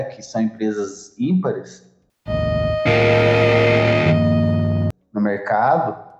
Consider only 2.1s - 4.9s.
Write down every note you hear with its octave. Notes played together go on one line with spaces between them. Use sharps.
A1 D#2 D#5
D#2 A2 D#3 F4 A#4
G2 D#3 F3 A#3